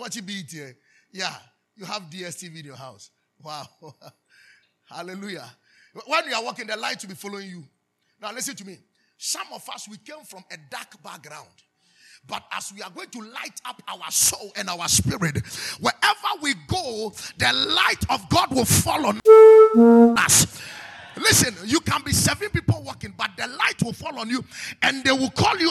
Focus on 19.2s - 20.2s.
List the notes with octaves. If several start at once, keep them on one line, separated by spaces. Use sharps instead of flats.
A4
A#3